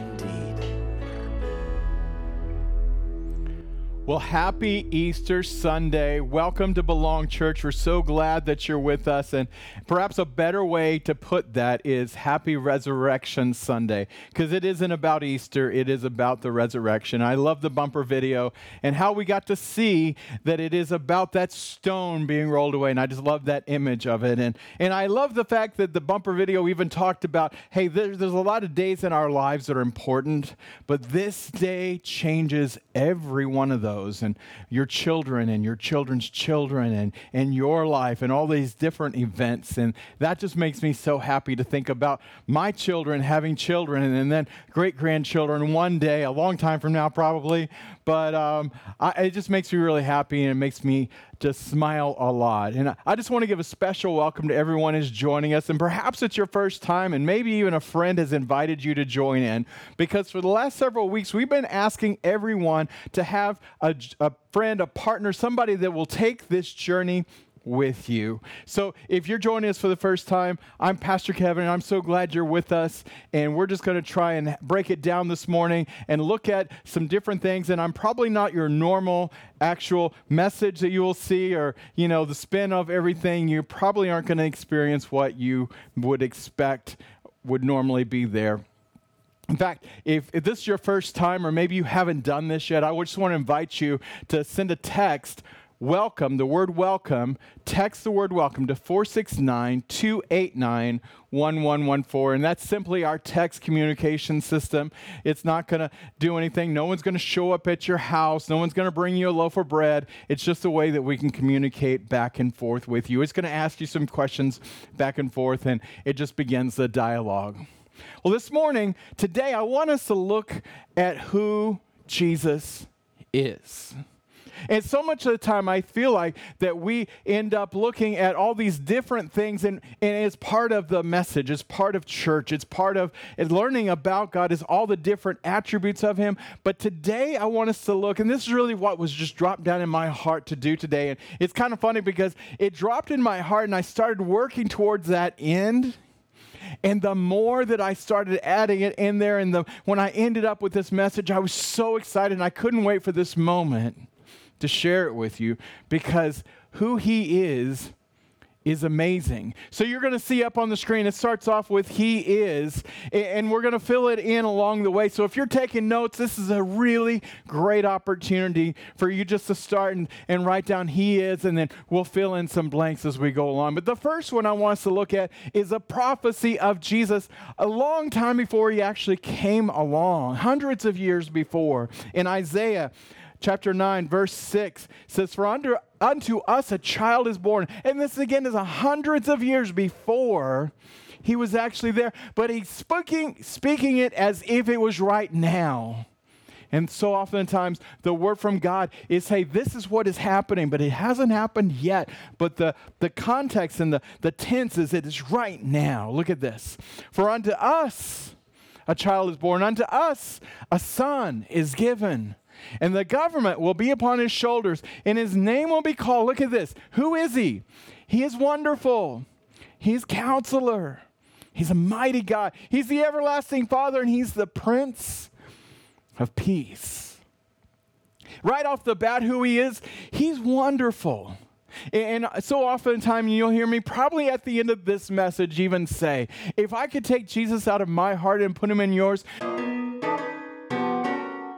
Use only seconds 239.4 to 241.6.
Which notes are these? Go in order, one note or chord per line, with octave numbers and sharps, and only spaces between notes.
F#3 A#3 F4 B4 D#5
B3 A#4
E3 D4 D#4 A4 B4 D#5
C#4 D#4 B4
C3 F3 B3 G4
A3 C#4 F#4 A#4